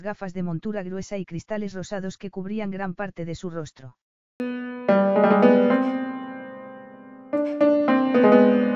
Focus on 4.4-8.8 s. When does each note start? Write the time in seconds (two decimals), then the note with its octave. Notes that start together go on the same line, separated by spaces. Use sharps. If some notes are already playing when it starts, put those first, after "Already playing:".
Already playing: B3
4.88 G3
5.16 G#3
5.24 G3
5.30 G#3
5.42 B3
5.70 C4
7.33 D4
7.61 D4
7.88 C4
8.14 B3
8.24 G#3
8.32 B3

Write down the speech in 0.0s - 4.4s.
gafas de montura gruesa y cristales rosados que cubrían gran parte de su rostro.